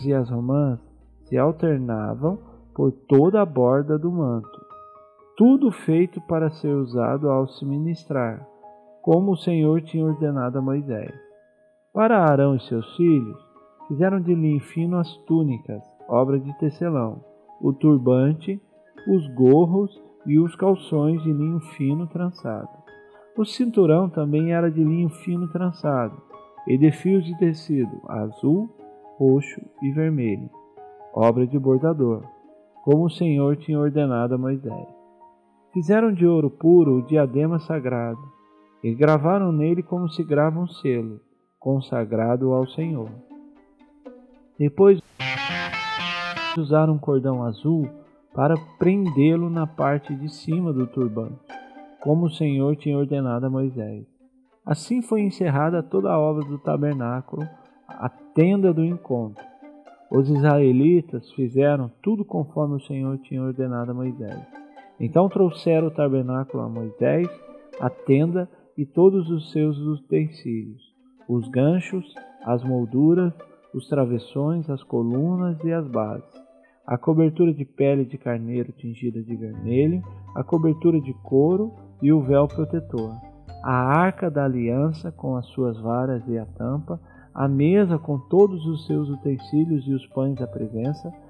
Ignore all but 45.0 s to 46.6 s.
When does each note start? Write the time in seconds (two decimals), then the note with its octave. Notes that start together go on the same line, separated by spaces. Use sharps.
45.21 C3
45.38 C#4
45.50 F2
45.74 A4
45.99 F3
46.37 E4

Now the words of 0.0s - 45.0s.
e as romãs se alternavam por toda a borda do manto, tudo feito para ser usado ao se ministrar, como o Senhor tinha ordenado a Moisés. Para Arão e seus filhos, fizeram de linho fino as túnicas, obra de tecelão, o turbante, os gorros e os calções de linho fino trançado. O cinturão também era de linho fino trançado, e de fios de tecido azul, roxo e vermelho, obra de bordador, como o Senhor tinha ordenado a Moisés. Fizeram de ouro puro o diadema sagrado e gravaram nele como se grava um selo, consagrado ao Senhor. Depois